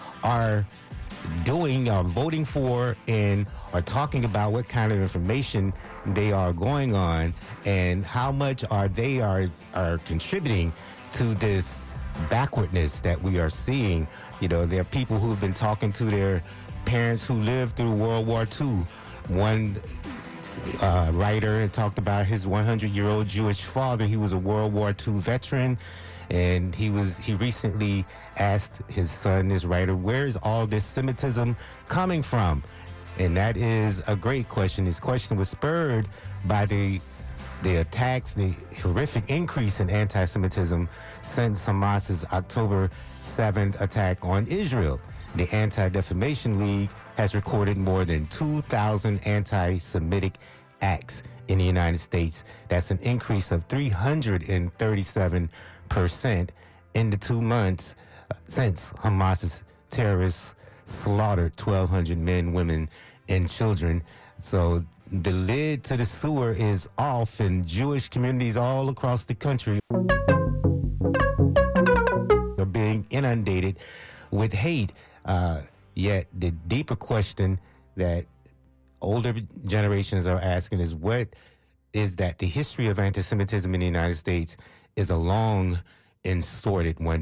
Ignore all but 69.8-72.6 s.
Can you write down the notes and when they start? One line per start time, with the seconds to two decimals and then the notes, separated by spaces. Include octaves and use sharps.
69.90 A#2 F#3
70.09 G1 C#5
70.28 F#2 C#3 E3 C5
70.46 G1
70.64 F#2 C#3 E3
70.84 G1
71.01 F#2 C#3 E3
71.14 C5
71.20 G1 C#5
71.38 F#2 C#3 E3
71.56 B1 C#5
71.75 A#2 F#3 C5
71.86 B4
71.93 B1 A#4
72.07 B4
72.12 A#2 F#3
72.30 B1 G#4